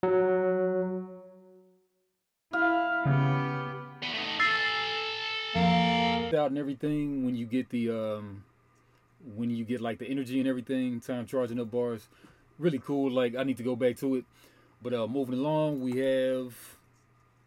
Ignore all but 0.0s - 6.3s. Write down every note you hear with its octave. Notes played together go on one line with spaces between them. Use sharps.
F#3
E4 F5
C#3 B3 G4
E2 B3
A3 D#4
A4 G#5 E6 A6 C7
F2 A#3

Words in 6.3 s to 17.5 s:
out and everything when you get the um when you get like the energy and everything time charging up bars. Really cool like i need to go back to it. But uh moving along we have